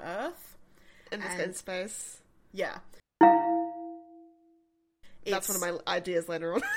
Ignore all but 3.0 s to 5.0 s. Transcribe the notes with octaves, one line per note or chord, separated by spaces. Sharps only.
E4 F5